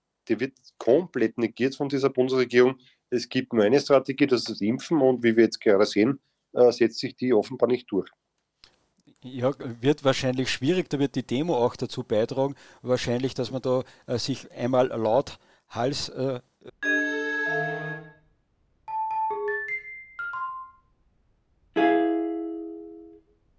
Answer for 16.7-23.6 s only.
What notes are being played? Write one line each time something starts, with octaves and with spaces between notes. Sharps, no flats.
D4 G4 A4 D#5 G#6
D#3 E5 F5
A5
A5
G#4
A6
C7
F6
C6
E4 G#4 F5